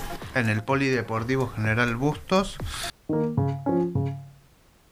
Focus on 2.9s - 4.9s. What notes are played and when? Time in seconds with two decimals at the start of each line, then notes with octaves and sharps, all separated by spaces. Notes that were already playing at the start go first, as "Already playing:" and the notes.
3.09 D#3 A#3
3.37 C#3
3.66 F3 C#4
3.95 C#3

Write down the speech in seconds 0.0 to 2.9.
En el Polideportivo General Bustos,